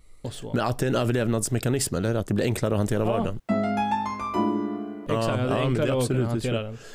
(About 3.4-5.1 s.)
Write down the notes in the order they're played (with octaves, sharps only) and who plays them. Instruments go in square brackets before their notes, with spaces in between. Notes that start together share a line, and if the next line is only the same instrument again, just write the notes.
[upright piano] G#2 G#3 C4 [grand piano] E5
[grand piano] F5
G#5
A5
C6
D6
[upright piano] A2 G#3 D4 F4 [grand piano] B5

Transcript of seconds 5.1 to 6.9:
Ja, exakt. det är men enklare att absolut, det hantera den.